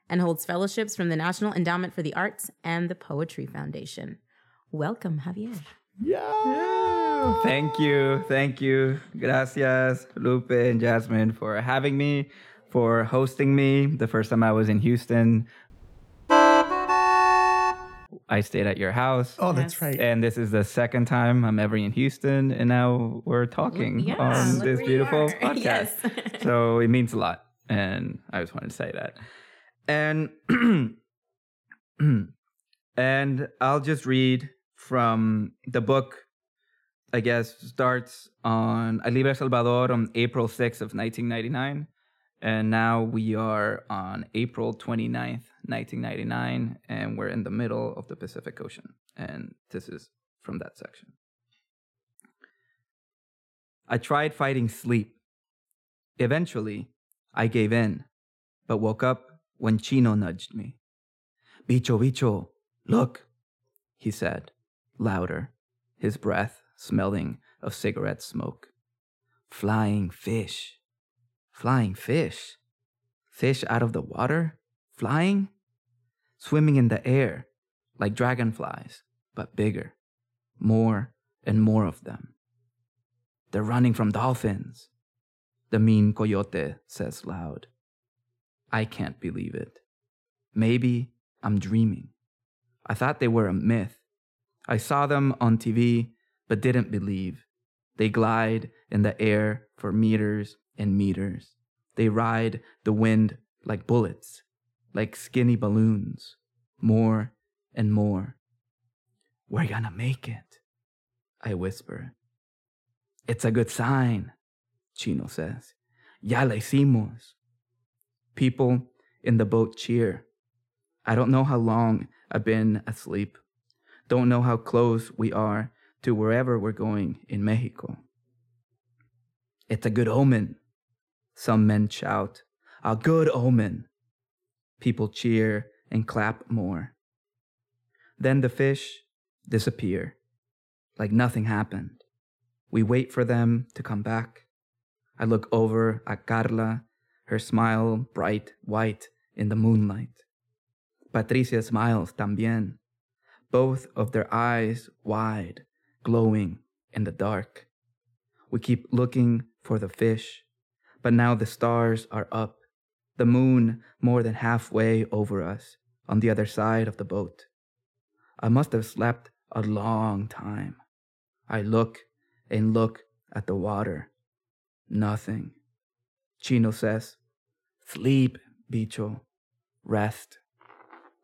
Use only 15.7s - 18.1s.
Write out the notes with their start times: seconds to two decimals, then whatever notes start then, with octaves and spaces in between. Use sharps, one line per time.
16.30 D4 E4 C5 B5
16.70 F#4
16.88 F#4 A5